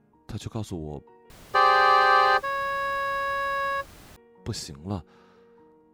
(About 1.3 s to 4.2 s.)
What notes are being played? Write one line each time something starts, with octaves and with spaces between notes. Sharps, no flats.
G4 G#4 C5 D5
C#5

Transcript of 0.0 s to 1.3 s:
他就告诉我